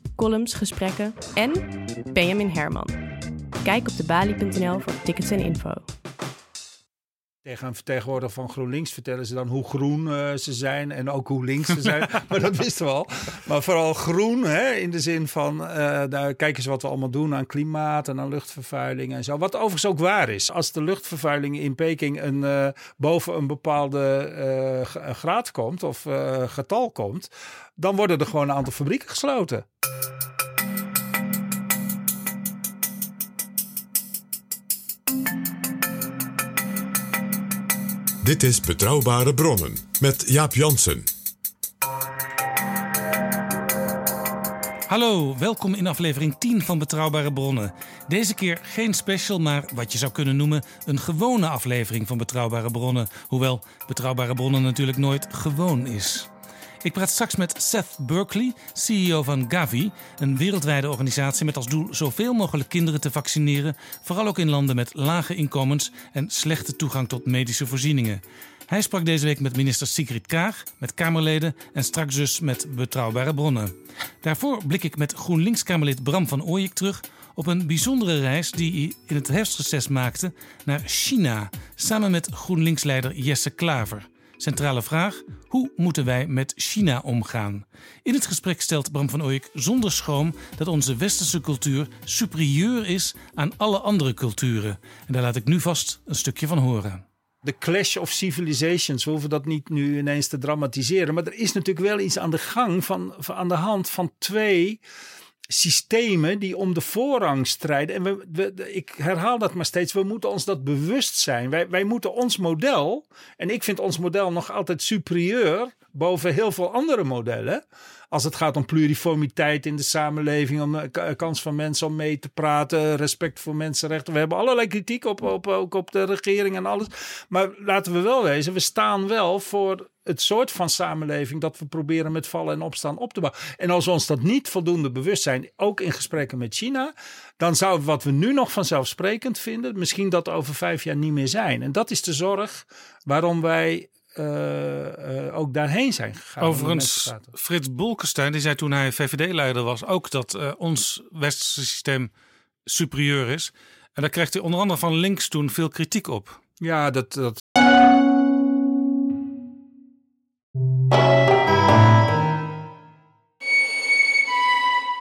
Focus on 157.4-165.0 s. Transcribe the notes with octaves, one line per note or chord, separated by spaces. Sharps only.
B3 C#4 F#5
C3
F#3 C#4 E4 E5
G4 G5 A#5
G2 E4
A2 C3 D4
D#3
C#7
B5